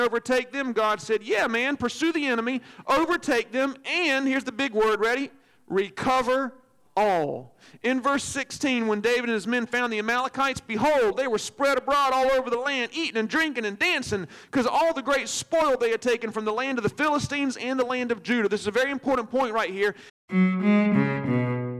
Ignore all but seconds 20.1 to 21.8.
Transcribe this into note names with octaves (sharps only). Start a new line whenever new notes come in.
F#3
G#3
C#3
B2